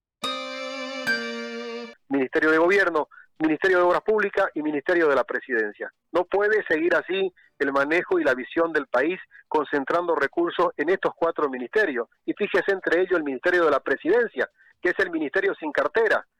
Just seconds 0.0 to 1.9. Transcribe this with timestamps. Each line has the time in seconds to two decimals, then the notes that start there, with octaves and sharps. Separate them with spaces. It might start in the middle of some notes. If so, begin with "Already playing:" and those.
0.24 C4 D5 D#6
1.07 A#3 G6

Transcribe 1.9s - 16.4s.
Ministerio de Gobierno, Ministerio de Obras Públicas y Ministerio de la Presidencia. No puede seguir así el manejo y la visión del país concentrando recursos en estos cuatro ministerios. Y fíjese entre ellos el Ministerio de la Presidencia, que es el ministerio sin cartera.